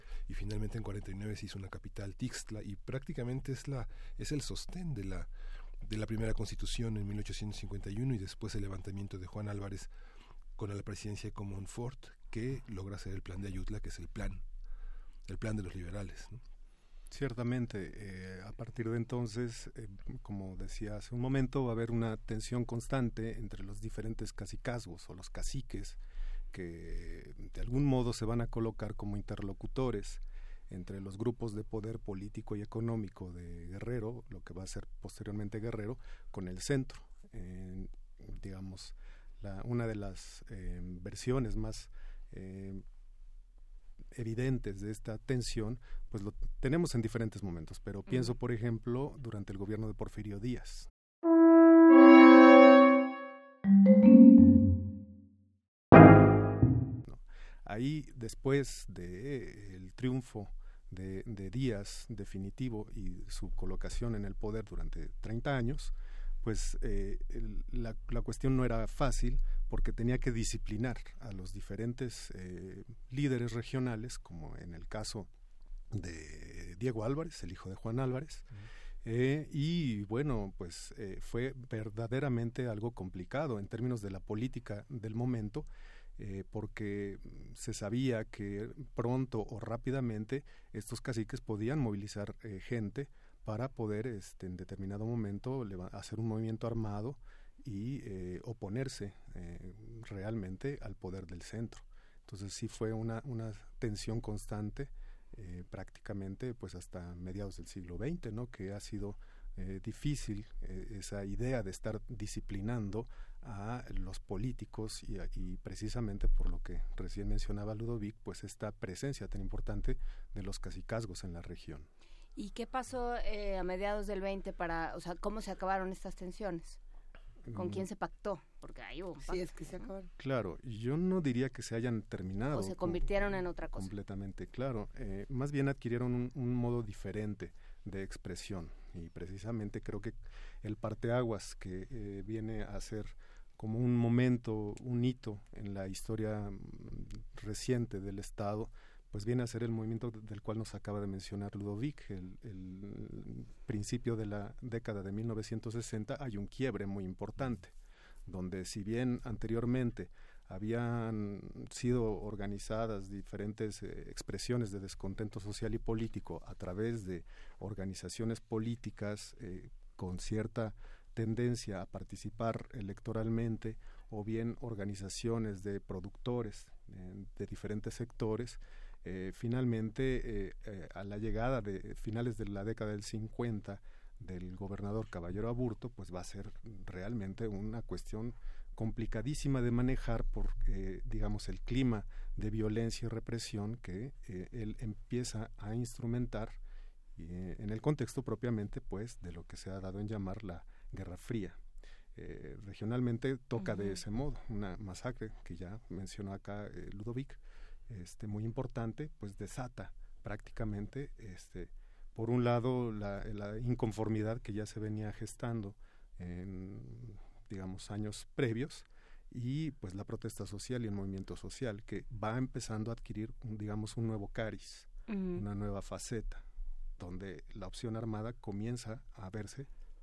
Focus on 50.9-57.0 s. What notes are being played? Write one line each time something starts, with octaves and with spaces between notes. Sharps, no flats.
E4
C4 C#5
G3
G#3 C5
A#3 B3 C#4
F#2
G#1 E3 G4 D#5 F5 G#5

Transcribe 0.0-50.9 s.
y finalmente en 49 se hizo una capital Tixtla y prácticamente es la es el sostén de la de la primera constitución en 1851 y después el levantamiento de Juan Álvarez con la presidencia de Comonfort que logra hacer el plan de Ayutla que es el plan el plan de los liberales. Ciertamente, eh, a partir de entonces, eh, como decía hace un momento, va a haber una tensión constante entre los diferentes cacicazgos o los caciques que de algún modo se van a colocar como interlocutores entre los grupos de poder político y económico de Guerrero, lo que va a ser posteriormente Guerrero, con el centro. Eh, digamos, la, una de las eh, versiones más eh, evidentes de esta tensión, pues lo tenemos en diferentes momentos, pero pienso, por ejemplo, durante el gobierno de Porfirio Díaz.